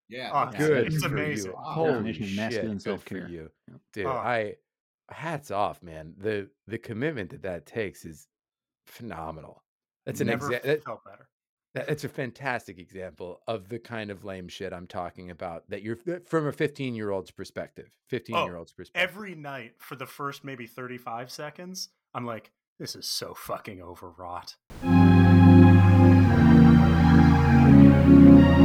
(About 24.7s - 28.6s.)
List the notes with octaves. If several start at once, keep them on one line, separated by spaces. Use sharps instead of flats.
G2 F3 C4 G#5
E2 C#3 E3 A#3 G5
G#5
E2 C#3 F3 G#3 C#4
A#5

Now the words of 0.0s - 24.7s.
Yeah. Oh. Good It's for amazing. you. Holy shit, masculine good for self-care. you, dude. Oh. I hats off, man. The the commitment that that takes is phenomenal. That's an never exa- that, felt better. That- it's a fantastic example of the kind of lame shit I'm talking about. That you're from a 15 year old's perspective. 15 year old's perspective. Every night for the first maybe 35 seconds, I'm like, this is so fucking overwrought.